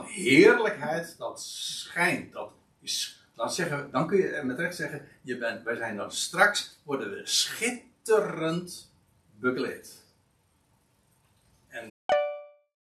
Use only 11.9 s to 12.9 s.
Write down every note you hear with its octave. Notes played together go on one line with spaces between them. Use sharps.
D5 F#5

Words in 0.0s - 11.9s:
heerlijkheid, dat schijnt, dat is. Dan, zeggen, dan kun je met recht zeggen: je bent, wij zijn dan straks, worden we schitterend bekleed. En